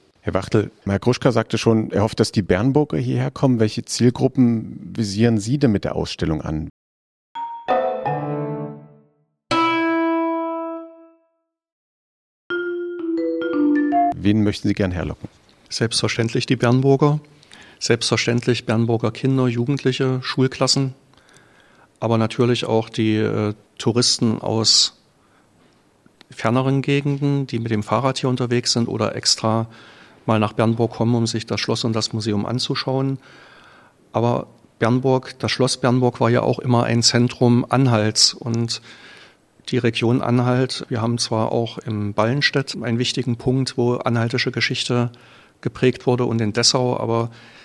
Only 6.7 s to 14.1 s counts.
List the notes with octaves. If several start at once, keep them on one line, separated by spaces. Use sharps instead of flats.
A#5
A3 B3 B4 C5 D#5 E5 F#5
D3 D#3 A3 B4 F#5 G#5
E4
F4
E4
B4
F4
D4
A6
F5